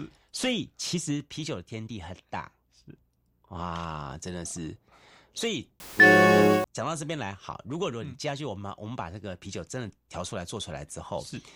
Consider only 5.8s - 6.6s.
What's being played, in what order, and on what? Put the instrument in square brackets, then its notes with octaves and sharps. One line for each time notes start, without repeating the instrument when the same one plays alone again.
[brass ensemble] G#2 F3 [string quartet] F#4 C#5 [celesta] A6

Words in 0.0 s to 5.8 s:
所以其实啤酒的天地很大，是哇，真的是，所以。